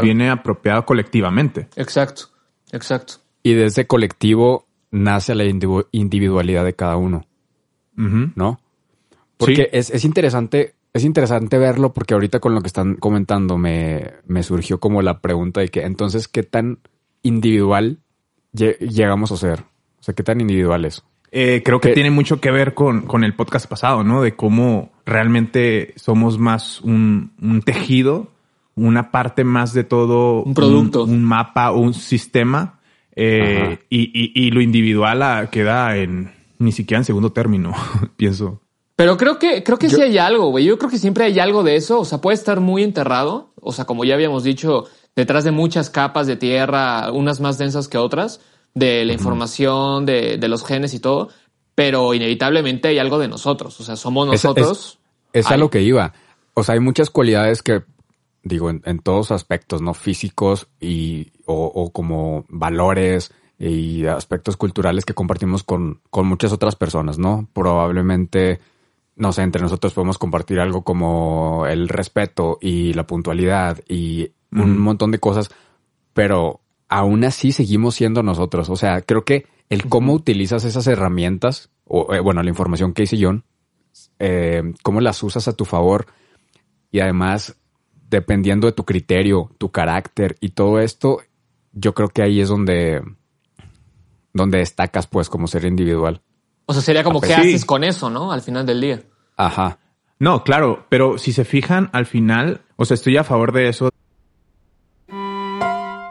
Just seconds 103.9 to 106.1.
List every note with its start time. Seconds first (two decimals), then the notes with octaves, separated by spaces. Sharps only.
105.10 G3 B5
105.61 F5 C6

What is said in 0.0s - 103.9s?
viene apropiada colectivamente. Exacto, exacto. Y de ese colectivo nace la individualidad de cada uno, uh -huh. ¿no? Porque sí. es, es, interesante, es interesante verlo porque ahorita con lo que están comentando me, me surgió como la pregunta de que entonces, ¿qué tan individual llegamos a ser? O sea, ¿qué tan individual es? Eh, creo que, que, tiene mucho que ver con, con, el podcast pasado, ¿no? De cómo realmente somos más un, un tejido, una parte más de todo. Un producto. Un, un mapa, un sistema. Eh, y, y, y, lo individual queda en ni siquiera en segundo término, pienso. Pero creo que, creo que Yo, sí hay algo, güey. Yo creo que siempre hay algo de eso. O sea, puede estar muy enterrado. O sea, como ya habíamos dicho, detrás de muchas capas de tierra, unas más densas que otras de la información, de, de, los genes y todo, pero inevitablemente hay algo de nosotros, o sea, somos nosotros. Es, es, es a lo que iba. O sea, hay muchas cualidades que, digo, en, en todos aspectos, ¿no? Físicos y, o, o, como valores y aspectos culturales que compartimos con, con muchas otras personas, ¿no? Probablemente, no sé, entre nosotros podemos compartir algo como el respeto y la puntualidad y mm. un montón de cosas, pero aún así seguimos siendo nosotros. O sea, creo que el cómo utilizas esas herramientas, o eh, bueno, la información que hice John, eh, cómo las usas a tu favor y además, dependiendo de tu criterio, tu carácter y todo esto, yo creo que ahí es donde, donde destacas, pues, como ser individual. O sea, sería como, ¿qué sí. haces con eso, no? Al final del día. Ajá. No, claro, pero si se fijan al final, o sea, estoy a favor de eso